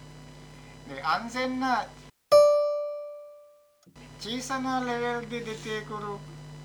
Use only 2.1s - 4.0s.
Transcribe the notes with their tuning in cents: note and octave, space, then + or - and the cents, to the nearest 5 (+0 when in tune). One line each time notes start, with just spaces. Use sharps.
D5 +0